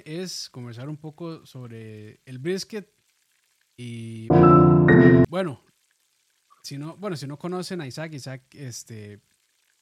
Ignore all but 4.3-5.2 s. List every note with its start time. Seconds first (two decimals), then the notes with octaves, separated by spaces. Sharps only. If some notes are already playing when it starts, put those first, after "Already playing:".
Already playing: F2 D3 F3 A#3 E4
4.43 E6
4.88 E2 C3 F3 A3 A#6